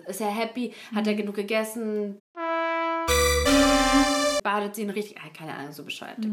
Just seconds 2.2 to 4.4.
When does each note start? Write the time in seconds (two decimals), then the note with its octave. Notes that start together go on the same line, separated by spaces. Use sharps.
2.38 E4
3.08 D2 B4 D6 B6
3.45 D1 C4 C#4 D5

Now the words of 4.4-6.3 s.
Badet sie ihn richtig? Keine Ahnung, so bescheuerte mhm.